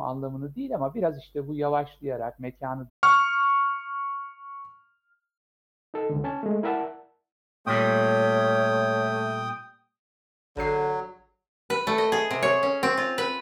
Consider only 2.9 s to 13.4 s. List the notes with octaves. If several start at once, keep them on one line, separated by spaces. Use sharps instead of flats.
C#6 F6
D#4 A4
C#2 D3
C#4 G#5 A5
G#3 A3
E4 A#4 D5 E5 F#5 A5
A#2 G3 A3 C#5 G5 D#6
G#1 D3 F#3 C7
B4
A3
D#5
G#4
C3
C#5
C#4
C4
F4
B4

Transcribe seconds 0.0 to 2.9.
anlamını değil ama biraz işte bu yavaşlayarak, mekanı